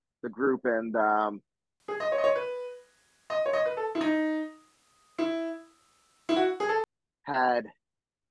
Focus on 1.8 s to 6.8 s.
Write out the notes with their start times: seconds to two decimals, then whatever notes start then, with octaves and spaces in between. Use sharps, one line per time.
1.88 G#4
2.00 D#5
2.12 C#5
2.18 D#5
2.24 C#5
2.35 B4
3.30 D#5
3.45 C#5
3.53 D#5
3.65 B4
3.77 A4
3.95 E4
4.01 D#4
5.18 E4
6.29 E4
6.36 F#4
6.60 G#4
6.69 A4